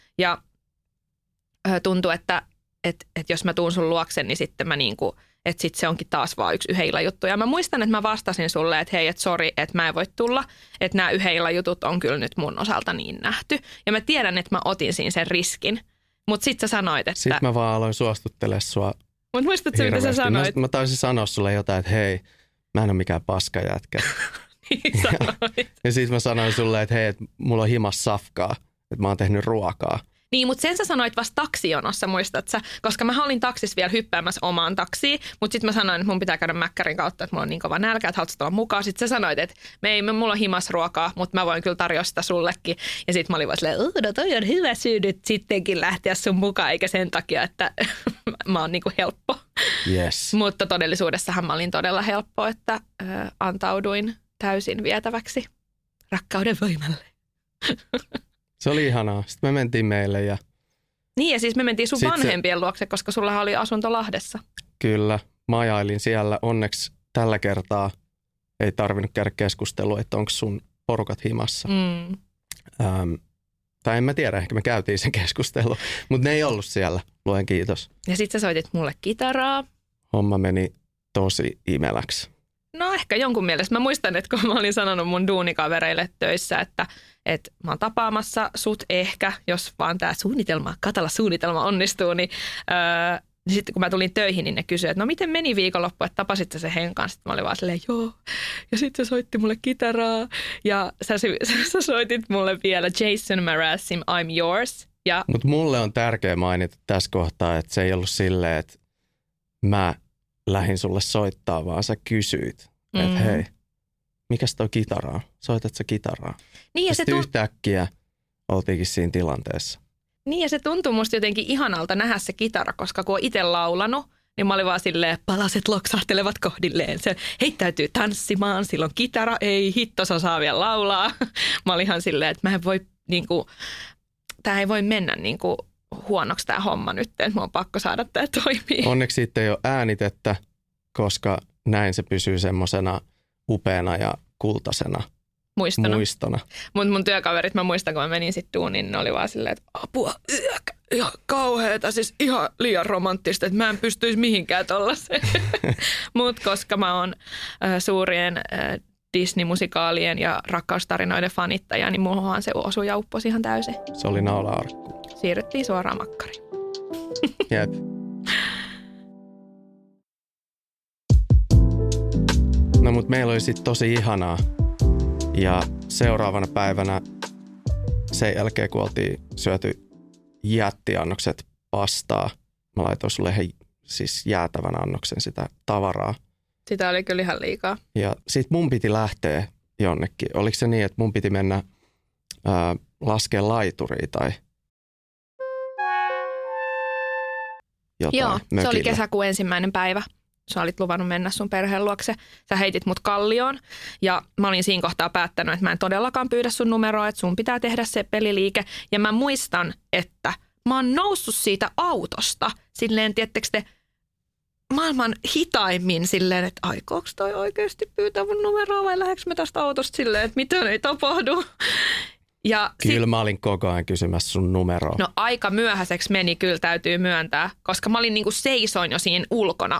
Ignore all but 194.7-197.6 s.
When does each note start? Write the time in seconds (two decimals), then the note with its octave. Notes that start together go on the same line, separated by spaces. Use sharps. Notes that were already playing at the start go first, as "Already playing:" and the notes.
195.40 C5
195.79 F#4 G#5
196.10 C5
196.46 A5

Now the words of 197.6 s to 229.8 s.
jotain Joo, se mökille? oli kesäkuun ensimmäinen päivä. Sä olit luvannut mennä sun perheen luokse. Sä heitit mut kallioon ja mä olin siinä kohtaa päättänyt, että mä en todellakaan pyydä sun numeroa, että sun pitää tehdä se peliliike. Ja mä muistan, että mä oon noussut siitä autosta silleen, tiettekö te, maailman hitaimmin silleen, että aikooko toi oikeasti pyytää mun numeroa vai lähdekö mä tästä autosta silleen, että mitään ei tapahdu. Ja sit- Kyllä mä olin koko ajan kysymässä sun numeroa. No aika myöhäiseksi meni kyllä täytyy myöntää, koska mä olin niinku seisoin jo siinä ulkona.